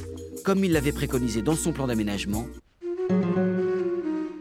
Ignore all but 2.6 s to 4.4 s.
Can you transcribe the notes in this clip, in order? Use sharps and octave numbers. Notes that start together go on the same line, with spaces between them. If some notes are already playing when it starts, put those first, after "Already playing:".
F4
F#4
F#3 G#4
F3 F4
F#3 F#4
F#4
F4
D#4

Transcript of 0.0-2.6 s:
comme il l'avait préconisé dans son plan d'aménagement